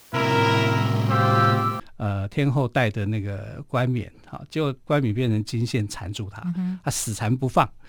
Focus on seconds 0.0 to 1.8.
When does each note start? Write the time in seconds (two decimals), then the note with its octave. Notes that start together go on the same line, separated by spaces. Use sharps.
0.14 A2 C3 E4 A#4
1.10 F4 G4 C5 E6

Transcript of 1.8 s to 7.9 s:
呃天后戴的那个冠冕，啊，结果冠冕变成金线缠住他，嗯、他死缠不放，